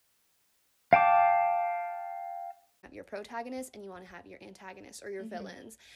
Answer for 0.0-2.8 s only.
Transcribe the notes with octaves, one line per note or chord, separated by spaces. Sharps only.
F5 G5 A5 D6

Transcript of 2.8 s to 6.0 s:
have your protagonist and you want to have your antagonist or your villains.